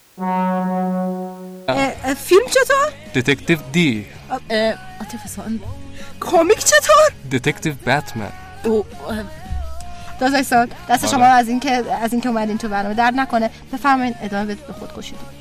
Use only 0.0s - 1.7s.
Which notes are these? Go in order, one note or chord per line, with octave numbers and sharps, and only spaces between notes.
F#3
F#3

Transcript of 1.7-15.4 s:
اه، اه، فیلم چطور؟ Detective Dee عاطف سان کمیک چطور؟ detective بتمن او دازای سال دست آره. شما از اینکه از اینکه اومدین تو برنامه درد نکنه. بفرمایید ادامه بدید به خود کشید